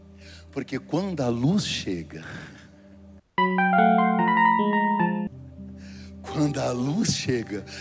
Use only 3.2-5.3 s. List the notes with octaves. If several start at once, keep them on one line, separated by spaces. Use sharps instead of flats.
F#3 B5
G5
F5
A3 F#5
C6
F3 A#5
B5
A#5
B5
G#3
A#5
F3 A5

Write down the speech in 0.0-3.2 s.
Porque quando a luz chega,